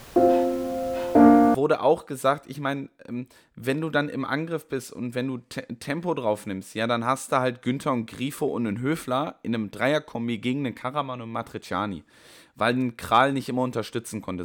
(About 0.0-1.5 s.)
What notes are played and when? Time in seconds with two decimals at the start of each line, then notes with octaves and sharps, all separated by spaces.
0.16 C4 F4
1.15 A#3 D4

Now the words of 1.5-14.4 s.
wurde auch gesagt, ich meine, ähm, wenn du dann im Angriff bist und wenn du Tempo drauf nimmst, ja, dann hast du halt Günther und Grifo und einen Höfler in einem Dreierkombi gegen einen Karaman und Matriciani weil ein Kral nicht immer unterstützen konnte.